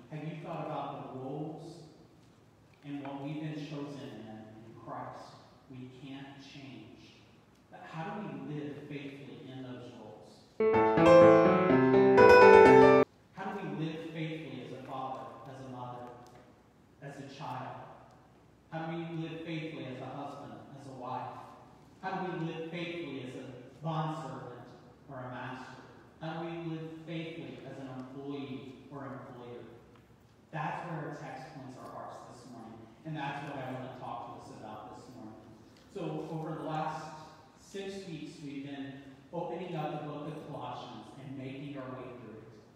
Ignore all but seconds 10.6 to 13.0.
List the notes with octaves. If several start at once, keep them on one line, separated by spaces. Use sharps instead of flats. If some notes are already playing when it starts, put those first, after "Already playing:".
Already playing: A3
A2 A4
E3
C5
A2
F#3
C3
G3
A2 B4
B4
G3 A4
A4
C3 A4
D5